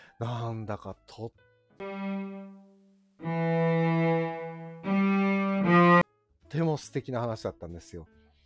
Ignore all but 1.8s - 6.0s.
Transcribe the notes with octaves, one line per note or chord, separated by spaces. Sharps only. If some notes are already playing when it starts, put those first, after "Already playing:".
Already playing: G3
E3
G3
F3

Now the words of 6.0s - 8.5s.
ても素敵な話だったんですよ。